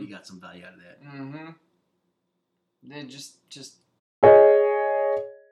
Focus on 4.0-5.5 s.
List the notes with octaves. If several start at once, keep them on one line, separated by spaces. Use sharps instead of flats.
G#4 C#5 D#5